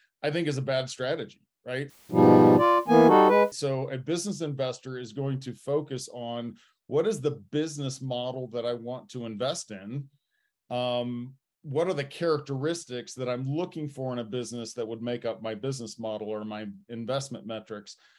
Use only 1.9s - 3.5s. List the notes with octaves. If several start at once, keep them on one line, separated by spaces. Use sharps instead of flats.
G#2 B2 F3 G3
F4 D5
E3 A#3 B3 G#5
G3 D#4 F#4 A4
G#3 B4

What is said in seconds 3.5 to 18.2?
So a business investor is going to focus on what is the business model that i want to invest in? Um, what are the characteristics that i'm looking for in a business that would make up my business model or my investment metrics?